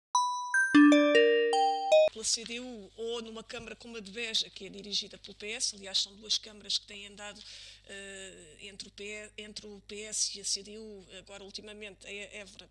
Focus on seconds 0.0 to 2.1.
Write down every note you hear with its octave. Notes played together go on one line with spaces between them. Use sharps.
B5
G6
D4
D5
A#4
G5
D#5